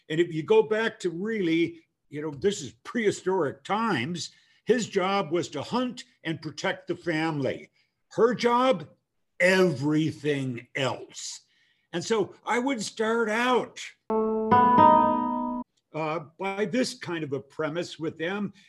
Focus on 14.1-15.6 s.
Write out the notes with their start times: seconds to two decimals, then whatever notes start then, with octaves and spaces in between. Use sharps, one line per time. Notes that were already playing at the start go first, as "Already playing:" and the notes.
Already playing: A3
14.51 B3
14.78 D#4